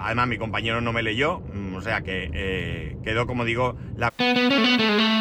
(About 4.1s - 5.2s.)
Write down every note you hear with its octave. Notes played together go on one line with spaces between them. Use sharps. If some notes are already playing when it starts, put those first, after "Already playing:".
B3
B3
C#4
A3
B3
A3
G#3
A3